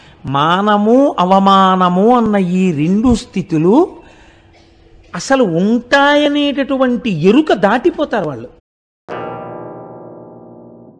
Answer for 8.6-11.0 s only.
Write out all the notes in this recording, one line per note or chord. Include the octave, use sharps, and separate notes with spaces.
A#1 D#2 B2 G3